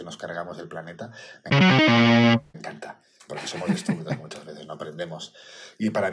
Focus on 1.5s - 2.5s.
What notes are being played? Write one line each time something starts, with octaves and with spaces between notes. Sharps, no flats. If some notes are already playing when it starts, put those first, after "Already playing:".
C#3
F#3
C3
D#4
A#2